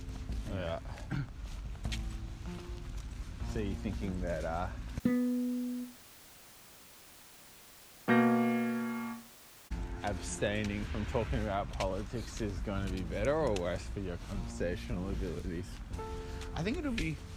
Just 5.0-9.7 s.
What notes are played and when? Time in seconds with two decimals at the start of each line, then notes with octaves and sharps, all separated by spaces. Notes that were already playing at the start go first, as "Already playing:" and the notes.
5.05 B3
8.08 B2 A#3 G6 A#6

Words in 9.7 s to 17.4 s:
abstaining from talking about politics is going to be better or worse for your conversational abilities? I think it'll be